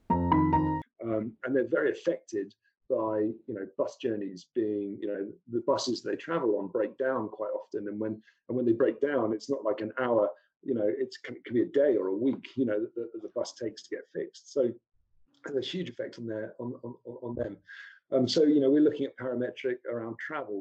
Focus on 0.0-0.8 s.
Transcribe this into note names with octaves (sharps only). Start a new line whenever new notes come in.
F2 A#5
D#3 B5
D#3 A#5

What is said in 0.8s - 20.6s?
um, and they're very affected by you know bus journeys being you know the buses they travel on break down quite often, and when and when they break down, it's not like an hour. You know, it can, it can be a day or a week. You know, that the, the bus takes to get fixed. So there's a huge effect on their on on, on them. Um, so you know, we're looking at parametric around travel.